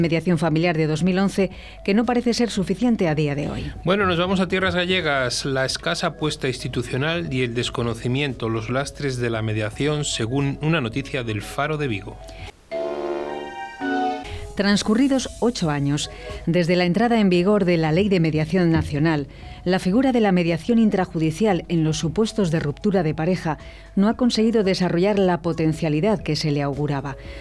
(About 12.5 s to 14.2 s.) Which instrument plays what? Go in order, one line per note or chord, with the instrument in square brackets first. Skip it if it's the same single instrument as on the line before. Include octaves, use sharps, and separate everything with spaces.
[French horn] D2 [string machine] F4 [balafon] E5
[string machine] G5 A#5
[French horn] B2 [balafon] C#4 [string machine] A4 D#5 [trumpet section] F#5